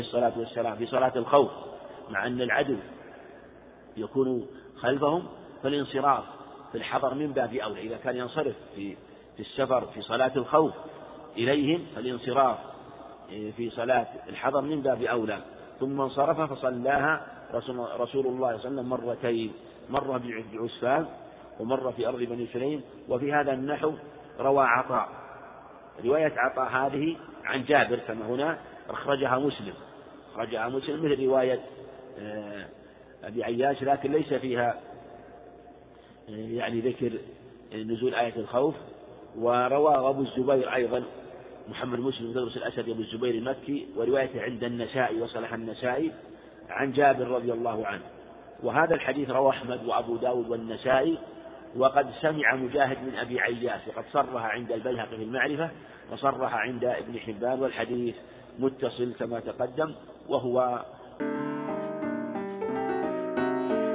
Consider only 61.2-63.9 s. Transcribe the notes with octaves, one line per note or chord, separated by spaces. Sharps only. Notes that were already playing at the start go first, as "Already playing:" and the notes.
Already playing: C3 A3 D4
D3
G3 D#4
A#2 D4
G3
A4
C3
G4
F#4
F#3 D#4
C3 F#4
A3 D#4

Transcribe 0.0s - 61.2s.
الصلاة والسلام في صلاة الخوف مع أن العدو يكون خلفهم فالانصراف في الحضر من باب أولى. إذا كان ينصرف في في السفر في صلاة الخوف إليهم فالانصراف في صلاة الحضر من باب أولى. ثم انصرف فصلاها رسول, الله صلى الله عليه وسلم مرتين مرة بعسفان ومرة في أرض بني سليم وفي هذا النحو روى عطاء. رواية عطاء هذه عن جابر كما هنا أخرجها مسلم. أخرجها مسلم مثل رواية آه، أبي عياش لكن ليس فيها يعني ذكر نزول آية الخوف. وروى أبو الزبير أيضا محمد مسلم تدرس الأسد أبو الزبير المكي وروايته عند النسائي وصلح النسائي عن جابر رضي الله عنه. وهذا الحديث رواه أحمد وأبو داود والنسائي وقد سمع مجاهد من أبي عياش وقد صرح عند البيهقي في المعرفة وصرح عند ابن حبان والحديث متصل كما تقدم وهو